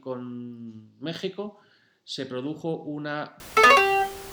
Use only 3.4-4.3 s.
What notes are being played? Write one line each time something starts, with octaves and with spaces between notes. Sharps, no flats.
A4
B3
C#5
G4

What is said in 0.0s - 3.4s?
con México, se produjo una